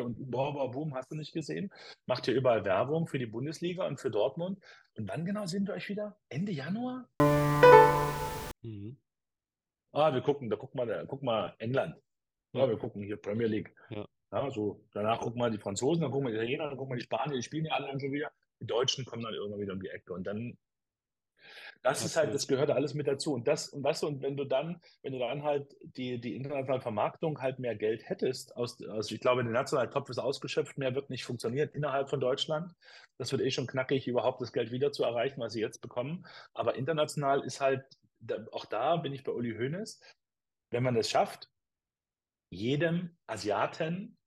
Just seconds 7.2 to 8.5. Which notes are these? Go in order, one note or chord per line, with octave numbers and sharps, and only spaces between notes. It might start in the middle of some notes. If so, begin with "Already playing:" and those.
Already playing: D3 D4
B4
A4